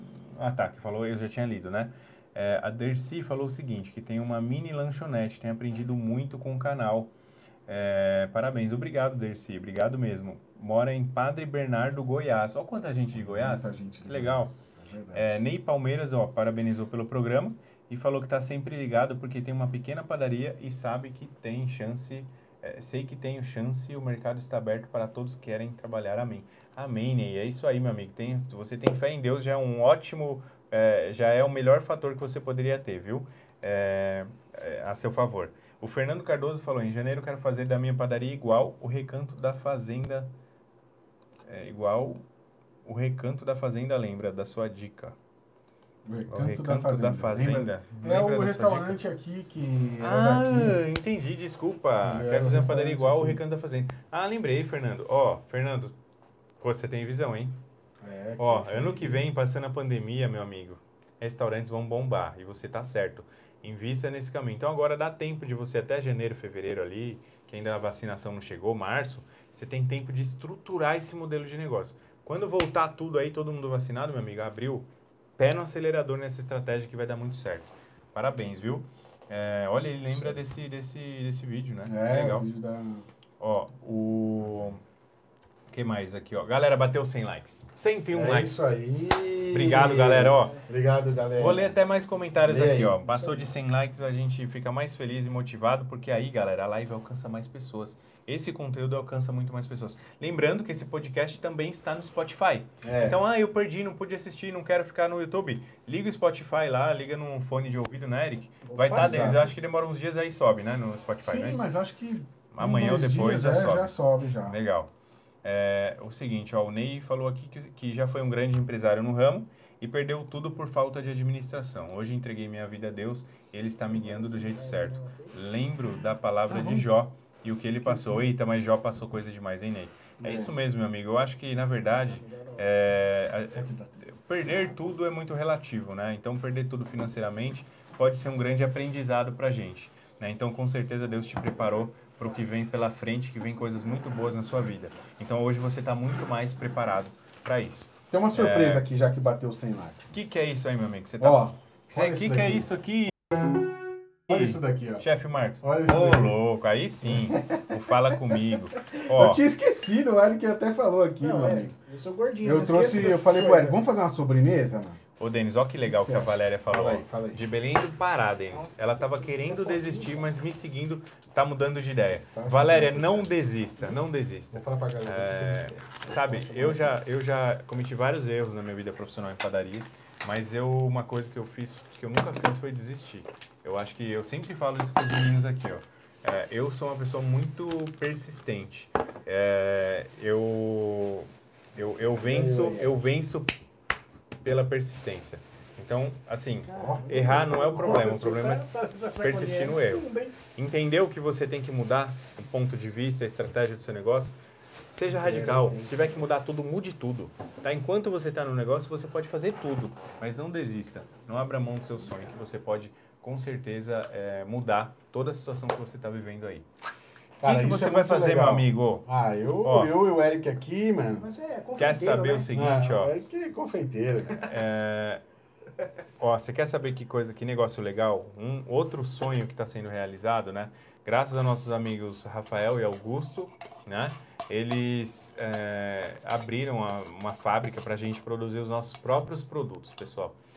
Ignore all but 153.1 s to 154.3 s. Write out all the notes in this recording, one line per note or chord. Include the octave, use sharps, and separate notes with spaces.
E3
C#3
F#4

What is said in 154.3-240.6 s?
Olha isso daqui, ó. Chefe Marcos. Olha isso Ô, daqui. louco, aí sim. O Fala Comigo. Ó, Eu tinha esquecido, o Eric até falou aqui, Não, meu é, amigo. eu sou gordinho. Eu trouxe, eu falei pro. Eric, vamos fazer uma sobremesa, mano? Ô, Denis, olha que legal que a? Valéria falou. Fala aí, fala aí. De Belém do Pará, Denis. Nossa, Ela estava que querendo sapatinho. desistir, mas me seguindo, tá mudando de ideia. Tá. Valéria, não desista, não desista. Vou falar pra galera. É, sabe, eu já, eu já cometi vários erros na minha vida profissional em padaria, mas eu, uma coisa que eu fiz, que eu nunca fiz foi desistir. Eu acho que eu sempre falo isso com os meninos aqui, ó. É, eu sou uma pessoa muito persistente. É, eu, eu, eu venço, eu venço pela persistência. Então, assim, errar não é o problema, o problema é persistir no erro. entendeu que você tem que mudar o ponto de vista, a estratégia do seu negócio, seja radical. Se tiver que mudar tudo, mude tudo. Tá? Enquanto você está no negócio, você pode fazer tudo, mas não desista. Não abra mão do seu sonho, que você pode, com certeza, é, mudar toda a situação que você está vivendo aí. O Cara, que, que você é vai fazer, legal. meu amigo? Ah, eu, Ó. eu e o Eric aqui, mano. Mas é Quer confeiteiro, saber né? o seguinte, ah, ó. O Eric é confeiteiro. É, ó, você quer saber que coisa, que negócio legal? Um outro sonho que está sendo realizado, né? Graças a nossos amigos Rafael e Augusto, né? Eles é, abriram uma, uma fábrica para a gente produzir os nossos próprios produtos, pessoal.